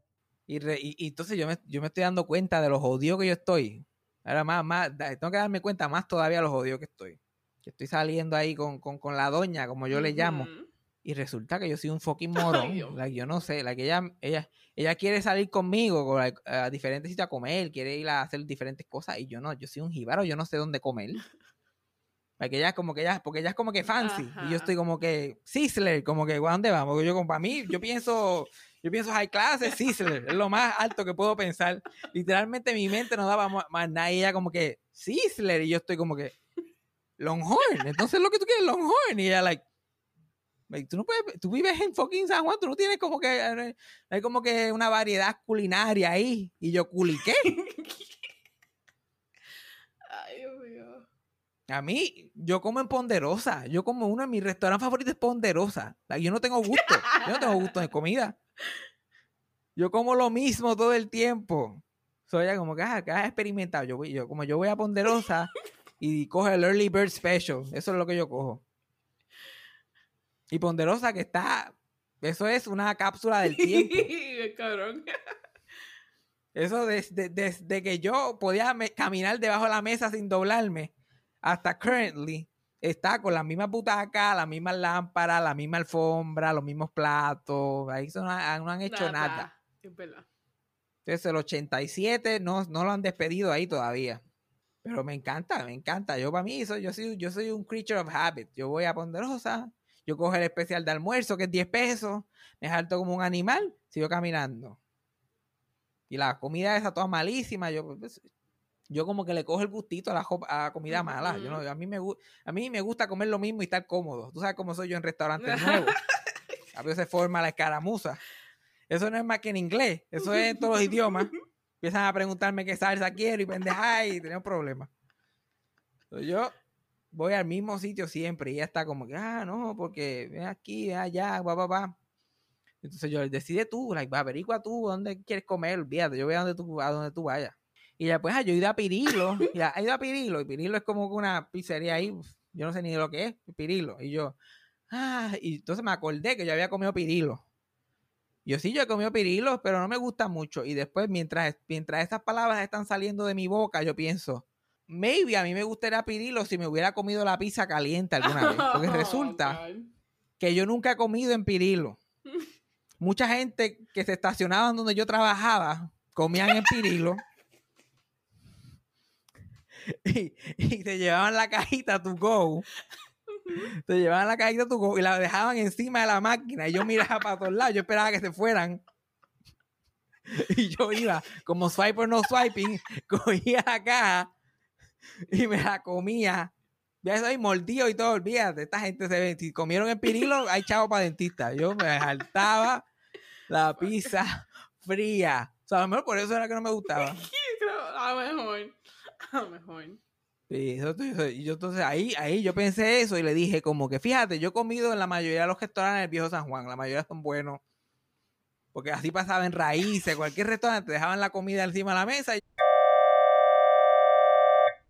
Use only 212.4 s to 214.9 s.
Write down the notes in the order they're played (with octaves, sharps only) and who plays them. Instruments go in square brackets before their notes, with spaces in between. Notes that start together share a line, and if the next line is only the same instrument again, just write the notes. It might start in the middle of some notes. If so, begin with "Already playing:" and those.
[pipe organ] C5 D5 D#5 F5 F#5 D6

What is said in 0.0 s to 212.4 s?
Y, re- y, entonces yo me, yo me estoy dando cuenta de los odios que yo estoy. Ahora más, más, tengo que darme cuenta más todavía de los odios que estoy. Que estoy saliendo ahí con, con, con la doña, como yo le llamo. Y resulta que yo soy un fucking morón. Like, yo no sé, like, ella, ella, ella quiere salir conmigo con, like, a diferentes sitios a comer, quiere ir a hacer diferentes cosas y yo no, yo soy un jíbaro, yo no sé dónde comer. Like, ella como que ella, porque ella es como que fancy y Ajá. yo estoy como que Sizzler, como que ¿a dónde vamos? Yo como para mí, yo pienso, yo pienso high class es Sizzler, es lo más alto que puedo pensar. Literalmente mi mente no daba más nada y ella como que Sizzler y yo estoy como que Longhorn, entonces lo que tú quieres es Longhorn y ella Like, tú no puedes, tú vives en fucking San Juan, tú no tienes como que, eh, hay como que una variedad culinaria ahí. Y yo, ¿culiqué? Ay, Dios mío. A mí, yo como en Ponderosa. Yo como uno de mis restaurantes favoritos es Ponderosa. Yo no tengo gusto. Yo no tengo gusto de comida. Yo como lo mismo todo el tiempo. Soy ya como que, ah, que has experimentado. Yo, voy, yo, como yo voy a Ponderosa y cojo el Early Bird Special. Eso es lo que yo cojo. Y Ponderosa que está, eso es una cápsula del tiempo. Cabrón. Eso desde, desde que yo podía me- caminar debajo de la mesa sin doblarme hasta currently está con las mismas butacas, las mismas lámparas, la misma alfombra, los mismos platos. Ahí no, han- no han hecho nada. Es verdad. Entonces el 87 no, no lo han despedido ahí todavía. Pero me encanta, me encanta. Yo para mí soy, yo soy, yo soy un creature of habit. Yo voy a Ponderosa, yo cojo el especial de almuerzo que es 10 pesos, me salto como un animal, sigo caminando. Y la comida esa toda malísima, yo pues, yo como que le cojo el gustito a la, a comida mala. Yo no, a, mí me, a mí me gusta comer lo mismo y estar cómodo. Tú sabes cómo soy yo en restaurantes nuevos. A veces forma la escaramuza. Eso no es más que en inglés. Eso es en todos los idiomas. Empiezan a preguntarme qué salsa quiero y pendeja y tenemos problemas. Entonces, yo voy al mismo sitio siempre y ella está como que, ah, no, porque ven aquí, ven allá, va, va, va. Entonces yo, decide tú, like, va, averigua tú dónde quieres comer, olvídate, yo voy a donde tú, a donde tú vayas. Y ya pues, ah, yo he ido a Pirilo, y he ido a Pirilo, y Pirilo es como una pizzería ahí, yo no sé ni lo que es, Pirilo. Y yo, ah, y entonces me acordé que yo había comido Pirilo. Yo sí, yo he comido Pirilo, pero no me gusta mucho. Y después, mientras, mientras estas palabras están saliendo de mi boca, yo pienso, maybe a mí me gustaría Pirilo si me hubiera comido la pizza caliente alguna vez. Porque resulta Oh, God. que yo nunca he comido en Pirilo. Mucha gente que se estacionaban donde yo trabajaba comían en Pirilo y, y te llevaban la cajita to go. Te llevaban la cajita to go y la dejaban encima de la máquina y yo miraba para todos lados. Yo esperaba que se fueran. Y yo iba, como swipe or no swiping, cogía la caja y me la comía. Ya soy mordido y todo, olvídate. Esta gente se ve, si comieron en pirilo, hay chavo para dentista. Yo me saltaba la pizza fría. O sea, a lo mejor por eso era que no me gustaba. A lo mejor. A lo mejor. Sí, eso- yo entonces ahí, ahí yo pensé eso y le dije como que fíjate, yo he comido en la mayoría de los restaurantes del viejo San Juan, la mayoría son buenos. Porque así pasaba en raíces, cualquier restaurante dejaban la comida encima de la mesa y